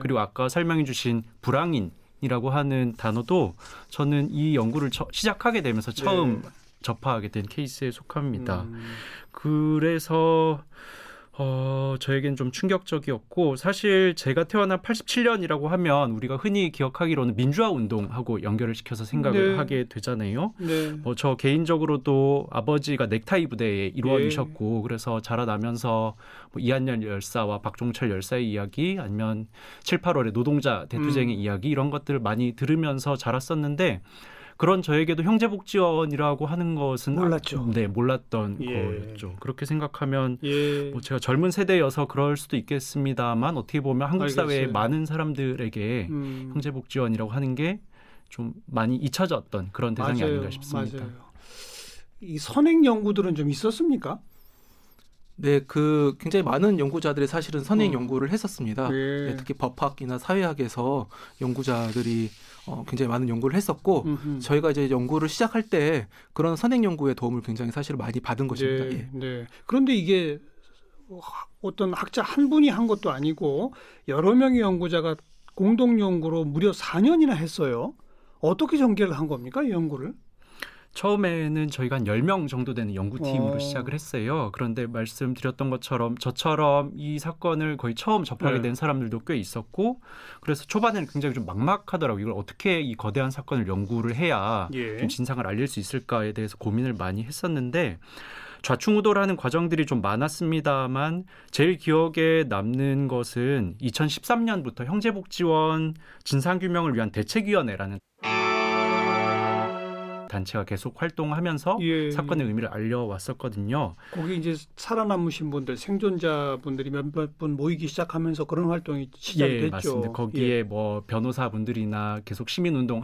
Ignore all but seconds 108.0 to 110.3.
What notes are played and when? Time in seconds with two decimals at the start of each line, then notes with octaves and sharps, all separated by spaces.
108.24 A2 F#3 A4 E5 D6